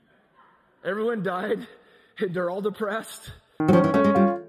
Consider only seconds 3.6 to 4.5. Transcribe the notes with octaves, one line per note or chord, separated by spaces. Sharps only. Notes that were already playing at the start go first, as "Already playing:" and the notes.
Already playing: D#3
F#3
F3 C#4
E3
A3 C#4
G#3
G3 F4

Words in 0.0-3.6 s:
Everyone died and they're all depressed